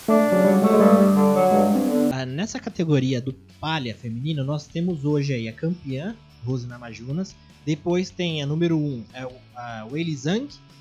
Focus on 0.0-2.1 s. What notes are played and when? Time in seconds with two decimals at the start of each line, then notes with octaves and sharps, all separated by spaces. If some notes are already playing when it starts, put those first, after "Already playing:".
0.08 A3 D4
0.26 C#3
0.32 F#3
0.44 F#3 G3
0.62 G#3 A3
0.73 G#3
0.80 G2 G3
0.98 G2
1.16 D3
1.33 F#3
1.51 G2 G#3
1.69 G2
1.75 C4
1.87 D3 B3